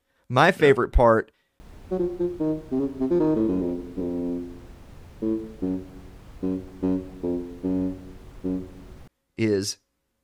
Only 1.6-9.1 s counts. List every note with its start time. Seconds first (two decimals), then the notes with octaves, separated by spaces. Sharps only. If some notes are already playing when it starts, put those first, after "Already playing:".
1.91 F#3
1.99 F3
2.20 F3
2.40 D#3
2.72 C3
2.80 C#3
3.00 C3
3.10 F3
3.20 D#3
3.36 A2
3.49 F#2
3.61 F2
3.97 F#2
4.01 F2
5.22 A2
5.62 F#2
6.43 F#2
6.83 F#2
7.23 F2
7.64 F#2
8.44 F#2